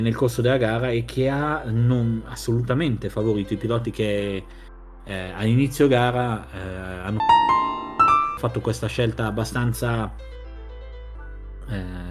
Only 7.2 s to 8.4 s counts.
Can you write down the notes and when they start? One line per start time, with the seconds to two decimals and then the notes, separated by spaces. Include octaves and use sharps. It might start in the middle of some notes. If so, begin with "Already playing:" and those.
Already playing: A5
7.29 A#5
7.49 C6
8.00 E6
8.08 D6